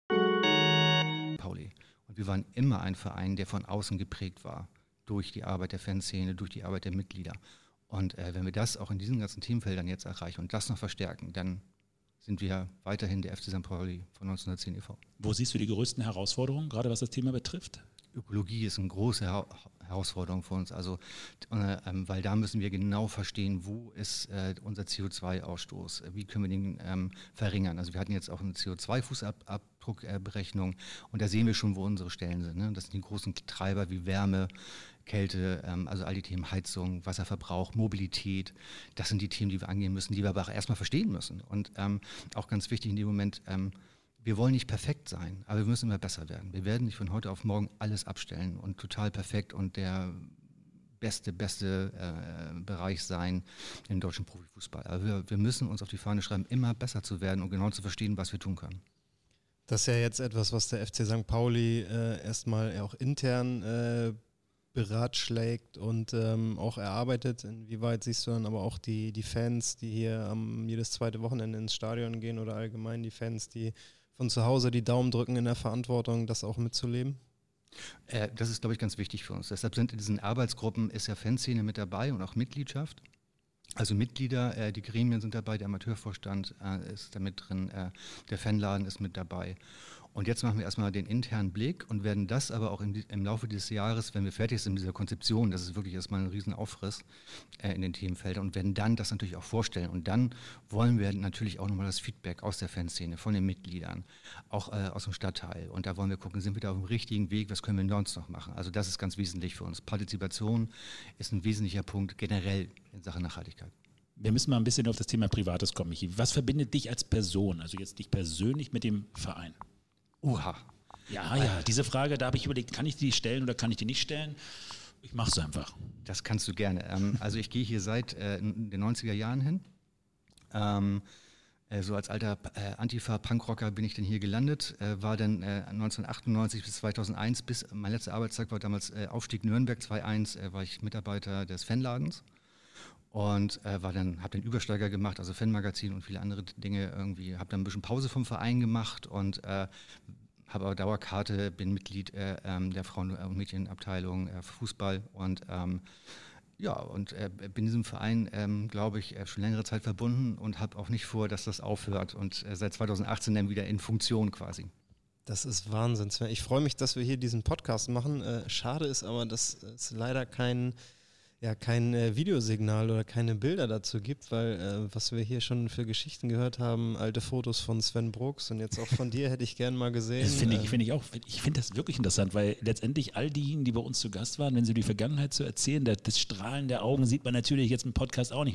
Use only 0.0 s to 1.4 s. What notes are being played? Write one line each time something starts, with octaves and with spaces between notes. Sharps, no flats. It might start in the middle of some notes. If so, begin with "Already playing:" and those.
F#3 G#3 F#4 A4 F#5
D#3 C#5 F#5 A#5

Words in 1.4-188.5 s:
Pauli. Und wir waren immer ein Verein, der von außen geprägt war, durch die Arbeit der Fanszene, durch die Arbeit der Mitglieder. Und äh, wenn wir das auch in diesen ganzen Themenfeldern jetzt erreichen und das noch verstärken, dann sind wir weiterhin der FC St. Pauli von 1910 e.V. Wo siehst du die größten Herausforderungen, gerade was das Thema betrifft? Ökologie ist eine große Her Herausforderung für uns, also äh, ähm, weil da müssen wir genau verstehen, wo ist äh, unser CO2-Ausstoß, wie können wir den ähm, verringern. Also wir hatten jetzt auch eine CO2-Fußabdruckberechnung und da sehen wir schon, wo unsere Stellen sind. Ne? Das sind die großen Treiber wie Wärme, Kälte, ähm, also all die Themen Heizung, Wasserverbrauch, Mobilität. Das sind die Themen, die wir angehen müssen, die wir aber auch erstmal verstehen müssen. Und auch ganz wichtig in dem Moment, wir wollen nicht perfekt sein, aber wir müssen immer besser werden. Wir werden nicht von heute auf morgen alles abstellen und total perfekt und der beste, beste äh, Bereich sein im deutschen Profifußball. Aber wir, wir müssen uns auf die Fahne schreiben, immer besser zu werden und genau zu verstehen, was wir tun können. Das ist ja jetzt etwas, was der FC St. Pauli äh, erstmal auch intern äh, beratschlägt und ähm, auch erarbeitet. Inwieweit siehst du dann aber auch die, die Fans, die hier am jedes zweite Wochenende ins Stadion gehen oder allgemein die Fans, die von zu Hause die Daumen drücken in der Verantwortung, das auch mitzuleben? Äh, das ist, glaube ich, ganz wichtig für uns. Deshalb sind in diesen Arbeitsgruppen ist ja Fanszene mit dabei und auch Mitgliedschaft. Also Mitglieder, äh, die Gremien sind dabei, der Amateurvorstand äh, ist da mit drin, äh, der Fanladen ist mit dabei. Und jetzt machen wir erstmal den internen Blick und werden das aber auch im, im Laufe dieses Jahres, wenn wir fertig sind mit dieser Konzeption, das ist wirklich erstmal ein Riesenaufriss äh, in den Themenfeldern und werden dann das natürlich auch vorstellen. Und dann wollen wir natürlich auch nochmal das Feedback aus der Fanszene, von den Mitgliedern, auch äh, aus dem Stadtteil. Und da wollen wir gucken, sind wir da auf dem richtigen Weg, was können wir sonst noch machen? Also das ist ganz wesentlich für uns. Partizipation ist ein wesentlicher Punkt generell in Sachen Nachhaltigkeit. Wir müssen mal ein bisschen auf das Thema Privates kommen, Michi. Was verbindet dich als Person, also jetzt dich persönlich mit dem Verein? Oha. Ja, ja, diese Frage, da habe ich überlegt, kann ich die stellen oder kann ich die nicht stellen? Ich mach's einfach. Das kannst du gerne. Ähm, also ich gehe hier seit äh, den 90er Jahren hin. Ähm, äh, so als alter äh, Antifa-Punkrocker bin ich dann hier gelandet, war dann äh, 1998 bis 2001, bis mein letzter Arbeitstag war damals Aufstieg Nürnberg 2.1, äh, war ich Mitarbeiter des Fanladens und äh, war dann habe den Übersteiger gemacht, also Fanmagazin und viele andere Dinge irgendwie, habe dann ein bisschen Pause vom Verein gemacht und äh, habe aber Dauerkarte, bin Mitglied äh, ähm, der Frauen- und Mädchenabteilung äh, Fußball und ähm, ja, und äh, bin diesem Verein, ähm, glaube ich, äh, schon längere Zeit verbunden und habe auch nicht vor, dass das aufhört und seit 2018 dann wieder in Funktion quasi. Das ist Wahnsinn. Ich freue mich, dass wir hier diesen Podcast machen. Schade ist aber, dass es leider kein ja kein äh, Videosignal oder keine Bilder dazu gibt, weil äh, was wir hier schon für Geschichten gehört haben, alte Fotos von Sven Brooks und jetzt auch von dir hätte ich gern mal gesehen. Das finde ich, ähm, find ich auch, ich finde das wirklich interessant, weil letztendlich all diejenigen, die bei uns zu Gast waren, wenn sie die Vergangenheit zu erzählen, das, das Strahlen der Augen sieht man natürlich jetzt im Podcast auch nicht.